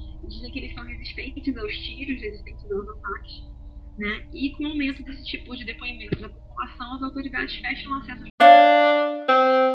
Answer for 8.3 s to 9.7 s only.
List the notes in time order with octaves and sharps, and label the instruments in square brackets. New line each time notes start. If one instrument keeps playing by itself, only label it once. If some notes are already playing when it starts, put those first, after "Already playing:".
[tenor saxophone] D4 [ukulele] C#5 D5 F5
[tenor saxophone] C4